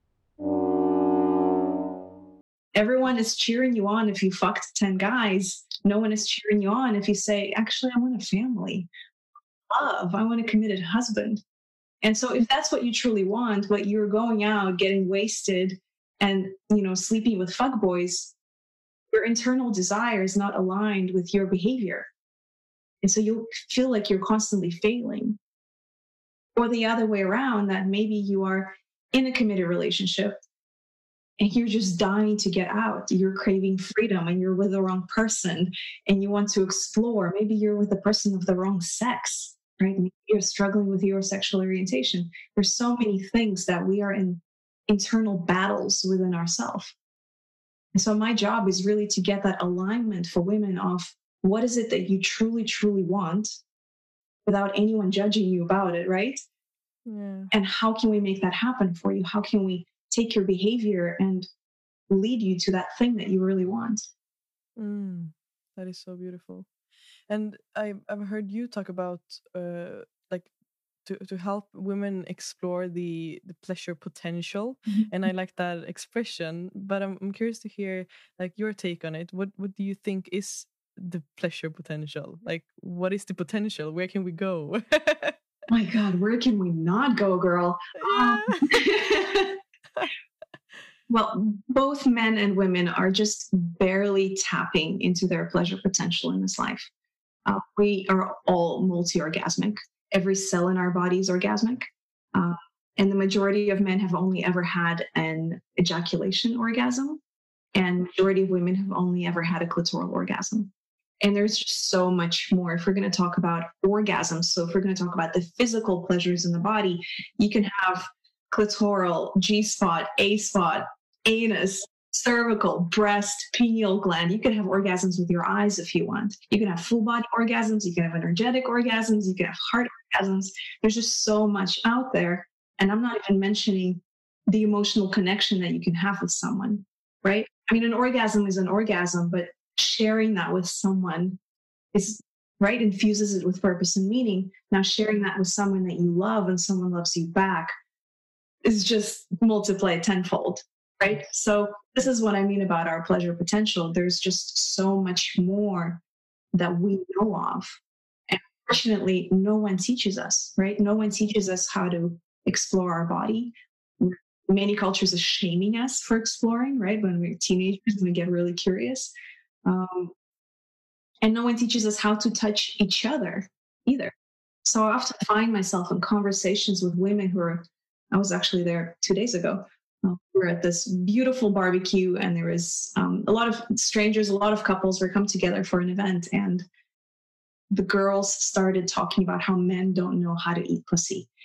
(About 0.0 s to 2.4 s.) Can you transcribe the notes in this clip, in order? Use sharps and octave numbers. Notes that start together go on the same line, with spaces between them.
F#2 D4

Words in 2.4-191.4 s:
Everyone is cheering you on if you fucked 10 guys. No one is cheering you on if you say, actually, I want a family, love, I want a committed husband. And so if that's what you truly want, but you're going out getting wasted and, you know, sleeping with fuckboys, your internal desire is not aligned with your behavior. And so you'll feel like you're constantly failing. Or the other way around, that maybe you are in a committed relationship and you're just dying to get out. You're craving freedom and you're with the wrong person and you want to explore. Maybe you're with the person of the wrong sex right? You're struggling with your sexual orientation. There's so many things that we are in internal battles within ourselves. And so my job is really to get that alignment for women of what is it that you truly, truly want without anyone judging you about it, right? Yeah. And how can we make that happen for you? How can we take your behavior and lead you to that thing that you really want? Mm, that is so beautiful. And I, I've heard you talk about uh, like to, to help women explore the the pleasure potential mm-hmm. and i like that expression but I'm, I'm curious to hear like your take on it what what do you think is the pleasure potential like what is the potential where can we go my god where can we not go girl um, well both men and women are just barely tapping into their pleasure potential in this life uh, we are all multi orgasmic. Every cell in our body is orgasmic. Uh, and the majority of men have only ever had an ejaculation orgasm, and majority of women have only ever had a clitoral orgasm. And there's just so much more. If we're going to talk about orgasms, so if we're going to talk about the physical pleasures in the body, you can have clitoral, G spot, A spot, anus, cervical, breast, pineal gland. You can have orgasms with your eyes if you want. You can have full body orgasms. You can have energetic orgasms. You can have heart orgasms. There's just so much out there. And I'm not even mentioning the emotional connection that you can have with someone, right? I mean, an orgasm is an orgasm, but sharing that with someone is right infuses it with purpose and meaning now sharing that with someone that you love and someone loves you back is just multiply tenfold right? So this is what I mean about our pleasure potential. There's just so much more that we know of. And fortunately, no one teaches us, right? No one teaches us how to explore our body. Many cultures are shaming us for exploring, right? When we're teenagers, and we get really curious. Um, and no one teaches us how to touch each other either. So I often find myself in conversations with women who are, I was actually there two days ago, we were at this beautiful barbecue and there was um, a lot of strangers a lot of couples were come together for an event and the girls started talking about how men don't know how to eat pussy